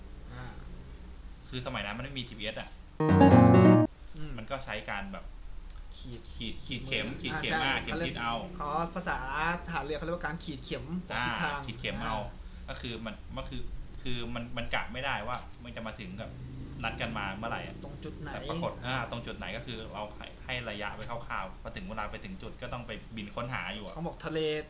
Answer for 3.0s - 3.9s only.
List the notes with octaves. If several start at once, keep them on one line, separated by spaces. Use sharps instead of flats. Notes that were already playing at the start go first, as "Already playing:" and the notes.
Already playing: D#3
F#2
C#4
A#2 C4
F#3
D#4